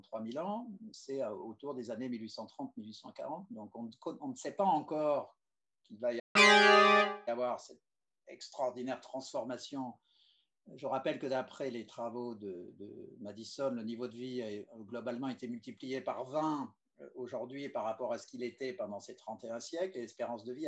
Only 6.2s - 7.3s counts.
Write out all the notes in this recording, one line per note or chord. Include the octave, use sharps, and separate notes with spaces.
G#3 G4 G#4 D5